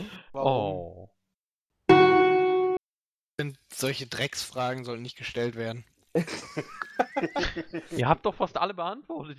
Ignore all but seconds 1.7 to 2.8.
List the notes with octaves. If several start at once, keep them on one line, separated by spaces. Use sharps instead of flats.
F#4